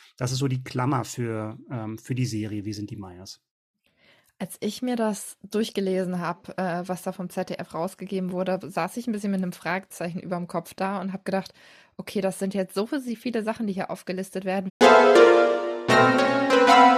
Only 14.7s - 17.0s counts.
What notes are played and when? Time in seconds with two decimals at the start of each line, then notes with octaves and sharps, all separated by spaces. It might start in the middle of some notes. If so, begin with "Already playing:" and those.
14.81 B3 G#4 A4 C5 E5 F5
15.15 F4 A#4 D5
15.88 B2 A3 C4 F6 A#6
16.18 C#4
16.50 C4 B4
16.67 B3 C4 F5 F#5 B5 E6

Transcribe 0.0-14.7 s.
Das ist so die Klammer für, ähm, für die Serie, wie sind die Meyers. Als ich mir das durchgelesen habe, äh, was da vom ZDF rausgegeben wurde, saß ich ein bisschen mit einem Fragezeichen über dem Kopf da und habe gedacht, okay, das sind jetzt so viele Sachen, die hier aufgelistet werden.